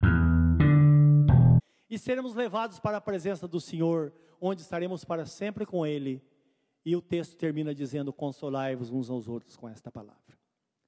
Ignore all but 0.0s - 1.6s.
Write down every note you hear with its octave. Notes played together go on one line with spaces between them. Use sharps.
E2
D3
E1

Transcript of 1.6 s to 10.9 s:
e seremos levados para a presença do Senhor, onde estaremos para sempre com Ele. E o texto termina dizendo: Consolai-vos uns aos outros com esta palavra.